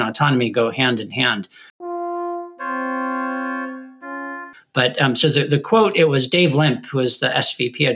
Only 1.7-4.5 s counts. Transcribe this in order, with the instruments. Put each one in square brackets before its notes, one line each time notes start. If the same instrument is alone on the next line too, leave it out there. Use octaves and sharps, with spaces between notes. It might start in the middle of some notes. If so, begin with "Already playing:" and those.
[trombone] F4
[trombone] C4 [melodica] F4 C5 C#5
[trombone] C#4 [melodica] F4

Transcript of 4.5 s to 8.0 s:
But um, so the, the quote, it was Dave Limp, who was the SVP of